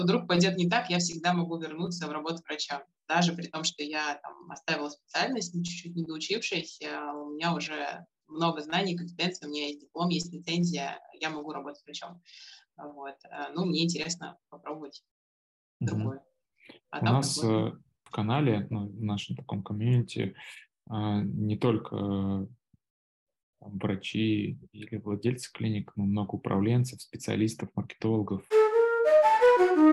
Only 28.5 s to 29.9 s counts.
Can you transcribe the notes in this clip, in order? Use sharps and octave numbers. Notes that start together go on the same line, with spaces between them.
A4
A#4
D#5
A5
B4
F#4
D#4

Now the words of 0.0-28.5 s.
вдруг пойдет не так, я всегда могу вернуться в работу врача. Даже при том, что я там оставила специальность, чуть-чуть не доучившись, э, у меня уже много знаний, компетенций, у меня есть диплом, есть лицензия, я могу работать врачом. Вот. Э, ну, мне интересно попробовать другое. А у нас посмотрим. Э, в канале, ну, в нашем таком комьюнити, не только врачи или владельцы клиник, ну, много управленцев, специалистов, маркетологов,